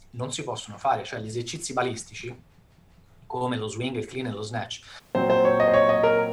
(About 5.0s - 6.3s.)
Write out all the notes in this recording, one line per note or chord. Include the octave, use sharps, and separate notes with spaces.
A#2 F#3 C4 C5
C5
C#5
D#5
C5
C#5
D#5
A#4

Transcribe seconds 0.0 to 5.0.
non si possono fare, cioè gli esercizi balistici, come lo swing, il clean e lo snatch,